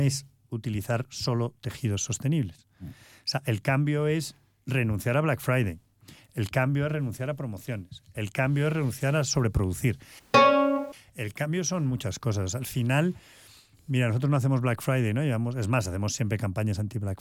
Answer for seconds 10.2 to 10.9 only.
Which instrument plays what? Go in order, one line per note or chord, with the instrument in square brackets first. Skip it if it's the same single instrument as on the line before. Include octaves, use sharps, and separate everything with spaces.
[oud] C#4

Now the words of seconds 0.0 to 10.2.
es utilizar solo tejidos sostenibles. O sea, el cambio es renunciar a Black Friday. El cambio es renunciar a promociones. El cambio es renunciar a sobreproducir.